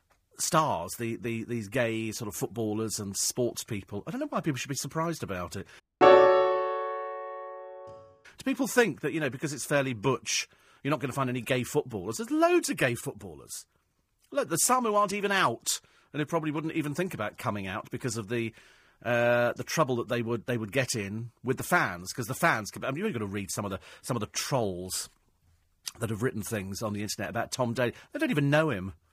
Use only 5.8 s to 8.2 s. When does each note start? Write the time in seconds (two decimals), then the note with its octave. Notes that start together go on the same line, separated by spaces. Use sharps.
6.01 F#4 A4 C#5 D5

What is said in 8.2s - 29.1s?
Do people think that, you know, because it's fairly butch, you're not going to find any gay footballers? There's loads of gay footballers. Look, there's some who aren't even out, and who probably wouldn't even think about coming out because of the. Uh, the trouble that they would they would get in with the fans because the fans I mean you've got to read some of the some of the trolls that have written things on the internet about Tom Daley. They don't even know him.